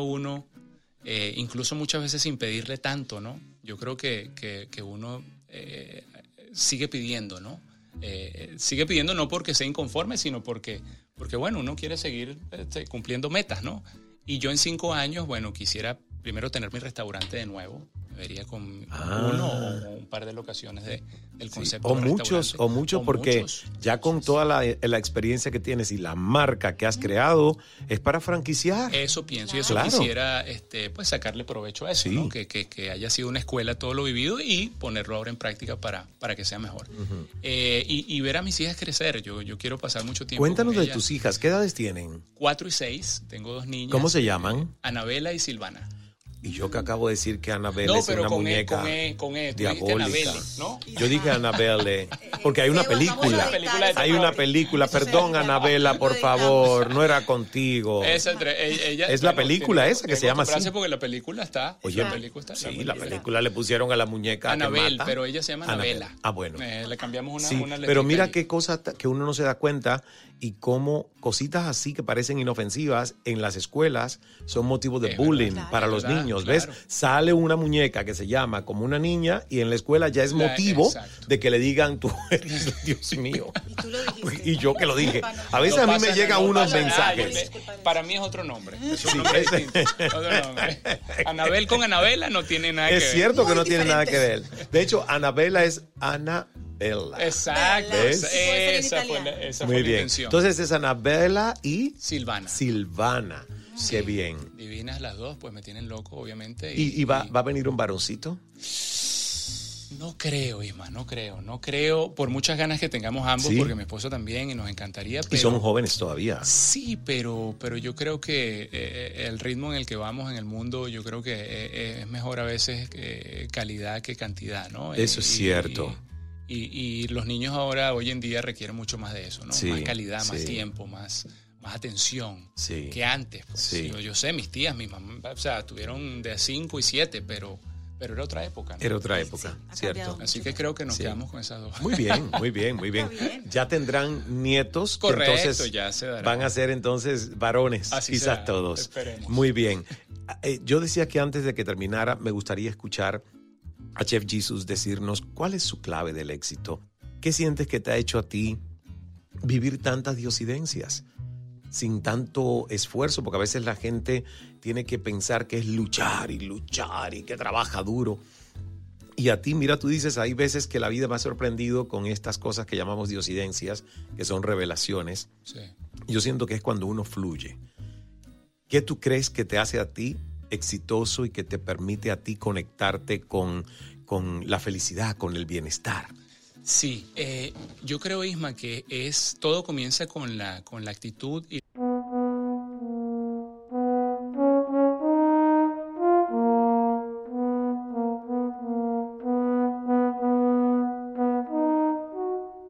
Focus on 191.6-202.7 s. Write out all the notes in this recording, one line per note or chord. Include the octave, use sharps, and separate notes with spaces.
B3
B3
A#3
B3
C#4
C#4
D#4
F4
A#3
B3
A#3
B3
A#3
B3
B3
B3
B3
D#4
F#4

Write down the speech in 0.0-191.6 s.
uno, eh, incluso muchas veces sin pedirle tanto, ¿no? Yo creo que, que, que uno eh, sigue pidiendo, ¿no? Eh, sigue pidiendo no porque sea inconforme, sino porque, porque bueno, uno quiere seguir este, cumpliendo metas, ¿no? Y yo en cinco años, bueno, quisiera primero tener mi restaurante de nuevo, vería con Ah. uno o un par de locaciones de, del concepto. O de muchos, o muchos, O porque muchos. ya con toda la, la experiencia que tienes y la marca que has creado, es para franquiciar. Eso pienso y eso Claro. quisiera este, pues sacarle provecho a eso, ¿no? que, que- que haya sido una escuela todo lo vivido y ponerlo ahora en práctica para, para que sea mejor. Eh, y, y ver a mis hijas crecer. Yo, yo quiero pasar mucho tiempo. Cuéntanos con de tus hijas, ¿qué edades tienen? Cuatro y seis, tengo dos niñas. ¿Cómo se llaman? Anabela y Silvana. Y yo que acabo de decir que Annabelle No, es pero una con E, muñeca con E, con E. Tú dijiste diabólica. Annabelle, ¿no? Yo dije Annabelle, porque hay una película. Hay una película, perdón Annabella, por favor, no era contigo. Esa entre- ella- ella- Es la película esa que se llama así. porque la película está. Oye, la película está. sí, la película le pusieron a la muñeca Anabel, pero ella se llama. Anabela. Ah, bueno. Eh, le cambiamos una, Sí, una pero mira ahí. qué cosa ta- que uno no se da cuenta y cómo cositas así que parecen inofensivas en las escuelas son motivo de Es bullying verdad. para Es los verdad, niños. claro. ¿Ves? Sale una muñeca que se llama como una niña y en la escuela ya es La- motivo exacto. de que le digan tú eres Dios mío. Y yo que lo dije. A veces a mí me llegan no unos nada. mensajes. Para mí es otro nombre. Es un Sí, nombre distinto. Otro nombre. Anabel con Anabela no tiene nada que Es ver. cierto que no tiene nada que ver. De hecho, Anabela es Anabella. Exacto. ¿Ves? Esa, esa fue la, esa fue Muy la bien. intención. Entonces es Anabela y Silvana. Silvana. Qué bien. Divinas las dos, pues me tienen loco, obviamente. ¿Y, y va, va a venir un varoncito? No creo, Isma, no creo. No creo, por muchas ganas que tengamos ambos, Sí. porque mi esposo también y nos encantaría. Y son jóvenes todavía. Sí, pero, pero yo creo que eh, el ritmo en el que vamos en el mundo, yo creo que eh, es mejor a veces eh, calidad que cantidad, ¿no? Eso es Y- cierto. Y, y los niños ahora, hoy en día, requieren mucho más de eso, ¿no? Sí, más calidad, más sí. tiempo, más, más atención Sí. que antes. pues. Sí. Yo, yo sé, mis tías, mi mamá, o sea, tuvieron de 5 y 7, pero, pero era otra época. ¿no? Era otra época, cierto. Así que creo que nos Sí. quedamos con esas dos. Muy bien, muy bien, muy bien. Ya tendrán nietos. que Correcto, entonces ya se dará. Van a ser entonces varones, Así quizás será, todos. esperemos. Muy bien. Eh, yo decía que antes de que terminara, me gustaría escuchar a Chef Jesus decirnos cuál es su clave del éxito. ¿Qué sientes que te ha hecho a ti vivir tantas diosidencias? Sin tanto esfuerzo, porque a veces la gente tiene que pensar que es luchar y luchar y que trabaja duro. Y a ti, mira, tú dices, hay veces que la vida me ha sorprendido con estas cosas que llamamos diosidencias, que son revelaciones. Sí. Yo siento que es cuando uno fluye. ¿Qué tú crees que te hace a ti exitoso y que te permite a ti conectarte con, con la felicidad, con el bienestar? Sí, eh, yo creo, Isma, que es todo comienza con la, con la actitud y